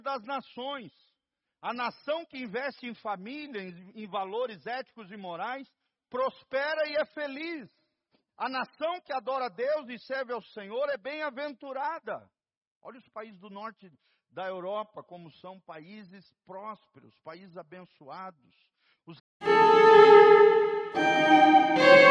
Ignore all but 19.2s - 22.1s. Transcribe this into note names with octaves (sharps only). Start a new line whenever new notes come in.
G#4 A4
D#4 G5
C5 C#5